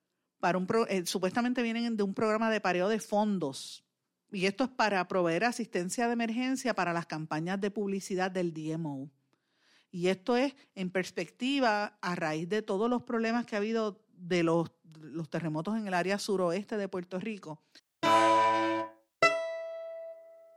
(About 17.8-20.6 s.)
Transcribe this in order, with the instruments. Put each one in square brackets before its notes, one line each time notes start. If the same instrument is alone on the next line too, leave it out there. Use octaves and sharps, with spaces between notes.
[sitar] A2 E4
E5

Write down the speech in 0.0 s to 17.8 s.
para un eh, supuestamente vienen de un programa de pareo de fondos. Y esto es para proveer asistencia de emergencia para las campañas de publicidad del DMO. Y esto es en perspectiva a raíz de todos los problemas que ha habido de los, terremotos en el área suroeste de Puerto Rico